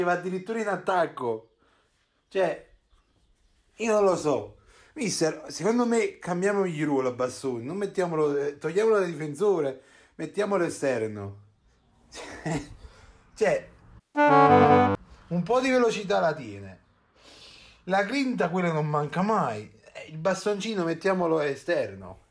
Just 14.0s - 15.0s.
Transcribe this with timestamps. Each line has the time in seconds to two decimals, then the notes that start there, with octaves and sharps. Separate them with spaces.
14.16 D4
14.28 D3 C#4
14.48 G2 B3
14.60 A#3
14.68 G2 B3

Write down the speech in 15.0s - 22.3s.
un po' di velocità la tiene. La grinta quella non manca mai. Eh, il bastoncino mettiamolo esterno,